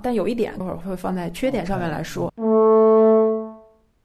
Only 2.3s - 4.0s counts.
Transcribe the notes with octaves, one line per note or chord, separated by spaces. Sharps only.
A3